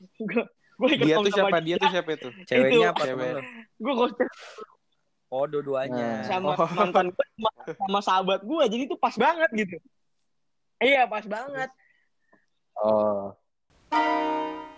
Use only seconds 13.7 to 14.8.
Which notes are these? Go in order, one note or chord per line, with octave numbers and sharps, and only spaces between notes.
F#2 D#4 A#4 F5 B5